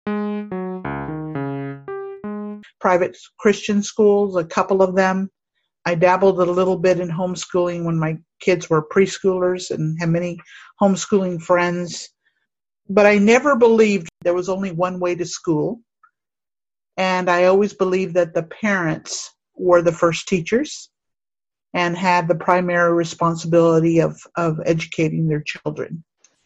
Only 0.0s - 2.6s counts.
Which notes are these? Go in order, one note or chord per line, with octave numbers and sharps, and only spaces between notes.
G#3
F#3
C#2
D#3
C#3
G4
G#3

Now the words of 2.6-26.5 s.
private Christian schools, a couple of them. I dabbled a little bit in homeschooling when my kids were preschoolers and had many homeschooling friends. But I never believed there was only one way to school. And I always believed that the parents were the first teachers and had the primary responsibility of, of educating their children.